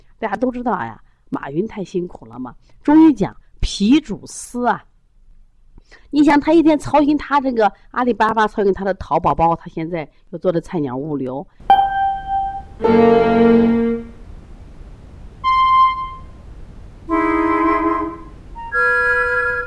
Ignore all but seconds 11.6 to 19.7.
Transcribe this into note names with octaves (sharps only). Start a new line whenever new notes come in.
G5
F#1 A#3 A4
C6
D#4 E4 G#4 C6
A#5
B4 F6 G#6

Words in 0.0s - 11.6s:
大家都知道呀，马云太辛苦了嘛。中医讲脾主思啊。你想他一天操心他这个阿里巴巴，操心他的淘宝，包括他现在又做的菜鸟物流，